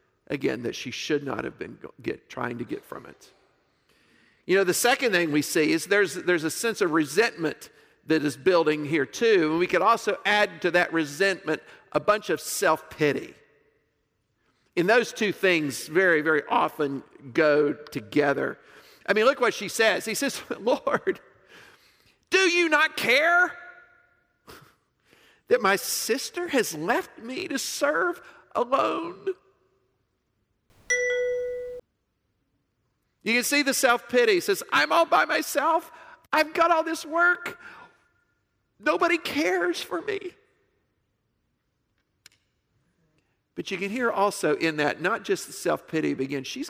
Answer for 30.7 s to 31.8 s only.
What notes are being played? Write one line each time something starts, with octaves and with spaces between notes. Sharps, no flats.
B4 B6
B4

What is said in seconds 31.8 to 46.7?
You can see the self pity. Says, I'm all by myself. I've got all this work. Nobody cares for me. But you can hear also in that not just the self pity, but again, she's